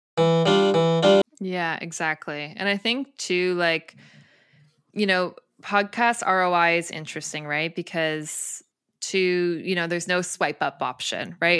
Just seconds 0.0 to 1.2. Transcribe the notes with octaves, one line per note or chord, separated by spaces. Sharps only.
E3
G3 D4 F4
E3
G3 D4 F4